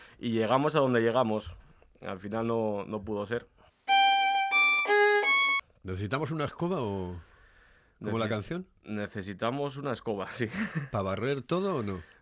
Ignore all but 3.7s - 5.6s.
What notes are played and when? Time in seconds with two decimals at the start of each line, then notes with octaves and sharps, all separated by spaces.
3.88 G5
4.52 D6
4.87 G#4
5.25 C#6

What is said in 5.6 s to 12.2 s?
¿Necesitamos una escoba o como la canción? Necesitamos una escoba, sí. ¿Para barrer todo o no?